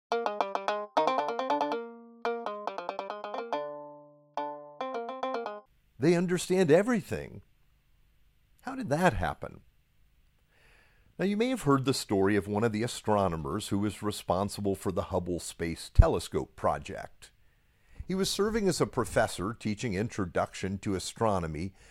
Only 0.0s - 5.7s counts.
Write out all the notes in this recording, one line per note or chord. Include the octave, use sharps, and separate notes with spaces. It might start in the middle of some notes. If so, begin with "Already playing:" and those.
A#3
G#3
G3
G3
G#3
D#3 D#4
C4
D3 D4
A#3
C4
D3 D4
D3 D4
A#3
A#3
G#3
G3
F3
G3
G3
G#3
G#3
C4
A#3
D3 D4
D3 D4
C4
A#3
C4
C4
A#3
G#3